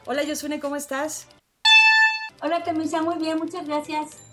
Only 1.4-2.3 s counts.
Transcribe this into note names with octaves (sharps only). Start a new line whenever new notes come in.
A5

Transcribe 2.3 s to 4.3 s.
Hola Camisa, muy bien, muchas gracias.